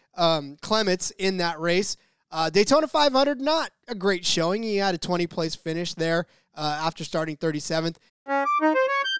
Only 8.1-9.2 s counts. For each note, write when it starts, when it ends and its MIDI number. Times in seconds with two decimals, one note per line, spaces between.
8.28 8.44 61
8.45 8.58 86
8.62 8.73 63
8.75 8.86 72
8.88 9.02 73
9.04 9.16 91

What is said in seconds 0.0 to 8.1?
um, Clements in that race. Uh, Daytona 500, not a great showing. He had a 20 place finish there uh, after starting 37th.